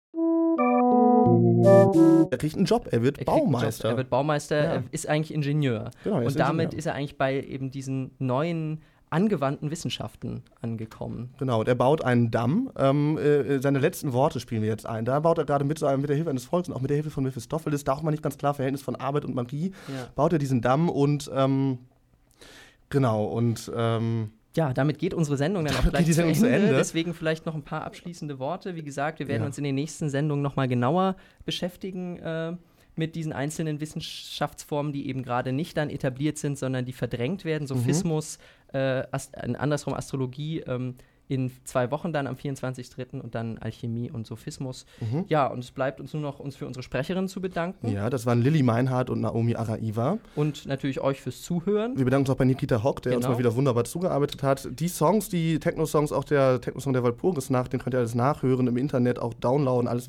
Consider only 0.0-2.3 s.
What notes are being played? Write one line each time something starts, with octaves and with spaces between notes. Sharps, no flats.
E4
B3 D5
A3
A#2 F3
G3 D5
D#3 F#3 E4